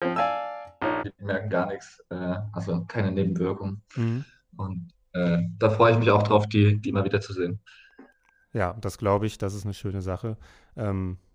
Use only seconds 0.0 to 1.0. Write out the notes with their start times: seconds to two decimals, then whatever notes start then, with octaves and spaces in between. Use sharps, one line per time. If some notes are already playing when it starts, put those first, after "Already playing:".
0.02 F3 C4
0.16 D5 F5 G#5 A5 E6
0.82 A#1 D#4 C#5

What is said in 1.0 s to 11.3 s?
Die merken gar nichts. Äh, also keine Nebenwirkungen. Mhm. Und äh, da freue ich mich auch drauf, die, die mal wieder zu sehen. Ja, das glaube ich, das ist eine schöne Sache. Ähm,